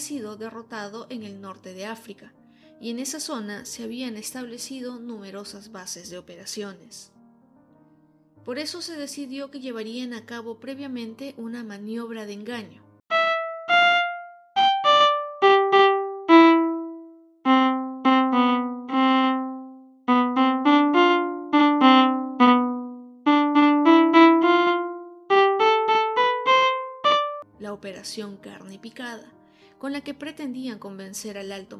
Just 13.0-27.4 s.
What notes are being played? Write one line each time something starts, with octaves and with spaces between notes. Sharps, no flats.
E5
F5
G5
D5
G4
G4
E4
C4
C4
B3
C4
B3
C4
D4
F4
D4
C4
B3
D4
D4
E4
E4
F4
G4
A4
A4
B4
C5
D5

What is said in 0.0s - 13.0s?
sido derrotado en el norte de África, y en esa zona se habían establecido numerosas bases de operaciones. Por eso se decidió que llevarían a cabo previamente una maniobra de engaño,